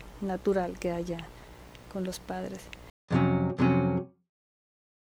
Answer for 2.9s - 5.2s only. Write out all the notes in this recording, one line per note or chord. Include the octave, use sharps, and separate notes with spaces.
F2 C3 F#3 C#4
F2 C3 F#3 C#4